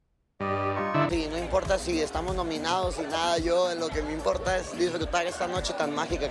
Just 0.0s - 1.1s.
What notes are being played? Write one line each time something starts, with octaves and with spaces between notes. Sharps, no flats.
G2 D5 D#5
D#4 F4 C#6
D3 E4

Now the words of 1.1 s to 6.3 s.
y no importa si estamos nominados y nada. Yo lo que me importa es disfrutar esta noche tan mágica